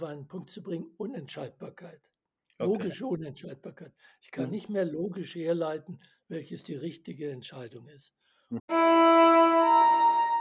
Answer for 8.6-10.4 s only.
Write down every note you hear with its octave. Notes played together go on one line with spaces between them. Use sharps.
E4
A#5